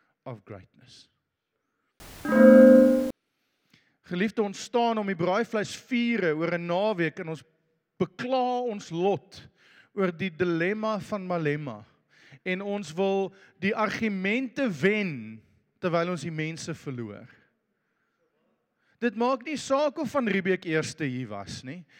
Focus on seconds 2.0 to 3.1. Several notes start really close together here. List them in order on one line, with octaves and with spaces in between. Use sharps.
D4 A3 C5 B3